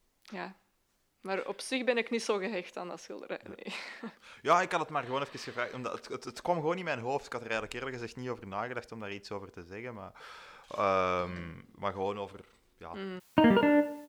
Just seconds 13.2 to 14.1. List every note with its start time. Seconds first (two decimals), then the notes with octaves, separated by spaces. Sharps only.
13.38 D#4
13.44 A#3
13.50 G3
13.57 A#4
13.63 D4